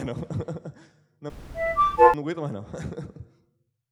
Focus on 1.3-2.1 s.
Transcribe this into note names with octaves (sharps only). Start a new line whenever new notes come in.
E5
D6
F4 A#4 B4 A5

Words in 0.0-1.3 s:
não. Não,